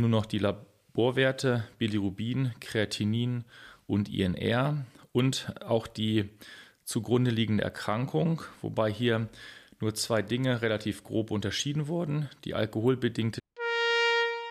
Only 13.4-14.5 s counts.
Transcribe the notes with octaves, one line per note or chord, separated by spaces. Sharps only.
A#4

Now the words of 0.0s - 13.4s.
nur noch die Laborwerte Bilirubin, Kreatinin und INR und auch die zugrunde liegende Erkrankung, wobei hier nur zwei Dinge relativ grob unterschieden wurden. Die alkoholbedingte